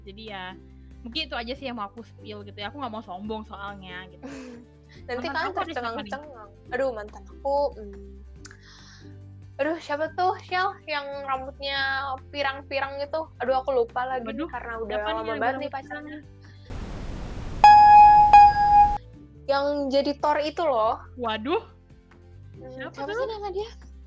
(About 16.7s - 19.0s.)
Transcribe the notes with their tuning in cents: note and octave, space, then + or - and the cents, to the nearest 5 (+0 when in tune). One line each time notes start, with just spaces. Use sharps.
G#5 +10
G#5 -15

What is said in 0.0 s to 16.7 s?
Jadi ya mungkin itu aja sih yang mau aku spill gitu ya. Aku nggak mau sombong soalnya gitu. Nanti Mantan kalian tercengang-cengang. Aduh, mantan aku. hmm. Aduh, siapa tuh Shell yang rambutnya pirang-pirang gitu? Aduh, aku lupa lagi Waduh, karena udah Siapa lama banget nih pacarnya.